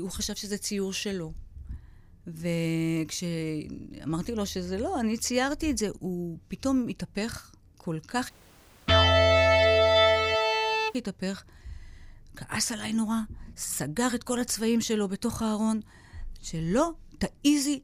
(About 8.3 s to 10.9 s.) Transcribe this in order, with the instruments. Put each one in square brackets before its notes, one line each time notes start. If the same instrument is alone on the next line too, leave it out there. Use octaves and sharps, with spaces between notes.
[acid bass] F2 [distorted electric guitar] A4 [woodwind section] E5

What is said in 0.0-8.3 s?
הוא חשב שזה ציור שלו. וכשאמרתי לו שזה לא, אני ציירתי את זה, הוא פתאום התהפך, כל כך